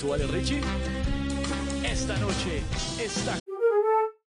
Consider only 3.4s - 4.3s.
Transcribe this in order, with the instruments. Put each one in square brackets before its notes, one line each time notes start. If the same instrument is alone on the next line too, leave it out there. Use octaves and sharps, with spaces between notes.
[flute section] G4
A#4
G#4
A4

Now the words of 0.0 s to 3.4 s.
súbale Richie. Esta noche está